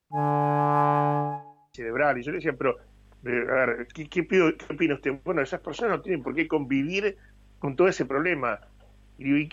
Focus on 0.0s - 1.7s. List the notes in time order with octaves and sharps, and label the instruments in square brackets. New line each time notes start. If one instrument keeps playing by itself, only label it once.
[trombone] D3 [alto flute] G#5